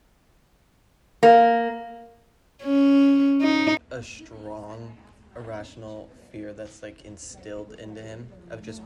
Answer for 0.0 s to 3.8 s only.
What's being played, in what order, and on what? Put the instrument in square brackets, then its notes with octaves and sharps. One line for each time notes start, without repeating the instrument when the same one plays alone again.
[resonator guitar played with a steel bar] A#3
[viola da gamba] C#4
D#4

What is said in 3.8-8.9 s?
a strong, irrational fear that's like instilled into him of just